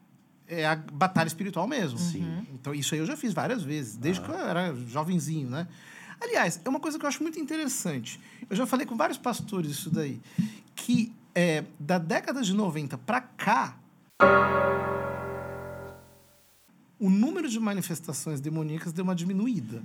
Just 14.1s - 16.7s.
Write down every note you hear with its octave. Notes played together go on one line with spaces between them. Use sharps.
F1 G3 C#5 C#6 D#6 F6